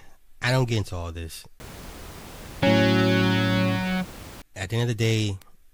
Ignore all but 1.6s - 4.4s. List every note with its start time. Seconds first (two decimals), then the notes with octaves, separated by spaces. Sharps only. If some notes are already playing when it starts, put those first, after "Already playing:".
2.63 A2 F#3 C#4